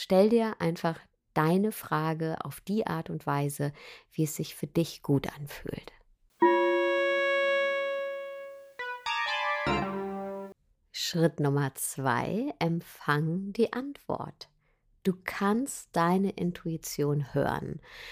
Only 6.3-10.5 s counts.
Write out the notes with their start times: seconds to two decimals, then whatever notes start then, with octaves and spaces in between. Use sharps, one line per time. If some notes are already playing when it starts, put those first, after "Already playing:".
6.42 F4 C#5
8.79 B4
9.06 A5 A#5 D6 D#6 G#6 C#7
9.26 D5 G#5 A5 B5 C6 D6
9.66 C#2 D3 F4 A#5 E6 D7
9.82 G3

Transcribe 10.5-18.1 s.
Schritt Nummer zwei, empfang die Antwort. Du kannst deine Intuition hören.